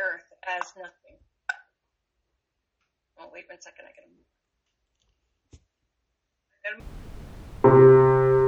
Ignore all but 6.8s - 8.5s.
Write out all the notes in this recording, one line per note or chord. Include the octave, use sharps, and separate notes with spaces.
C3